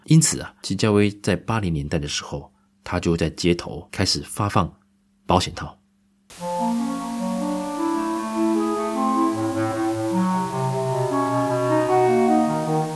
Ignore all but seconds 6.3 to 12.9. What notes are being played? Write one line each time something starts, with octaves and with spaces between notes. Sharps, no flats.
F3
A#3
C#4
A#3
F#3
D4
D4
E4
A3
A3
E4
G#4
A3
C4
E4
A2
A2
A2
A2
F#3
C3
C3
C3
B2
C#4
B2
B2
D#4
F#4
A#3
D#4
D#3
D#3